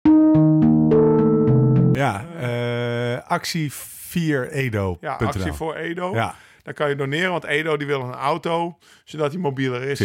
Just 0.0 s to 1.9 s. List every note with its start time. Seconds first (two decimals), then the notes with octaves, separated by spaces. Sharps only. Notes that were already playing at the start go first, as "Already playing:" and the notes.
0.05 D#4
0.35 D#3
0.62 A#3
0.91 A4
1.19 A3
1.48 C3
1.76 F3